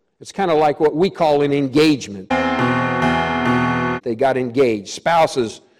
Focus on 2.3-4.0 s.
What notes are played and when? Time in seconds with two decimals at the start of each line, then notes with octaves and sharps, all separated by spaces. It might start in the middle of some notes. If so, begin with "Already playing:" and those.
Already playing: E2 C4
2.59 B2
3.02 E2
3.45 B2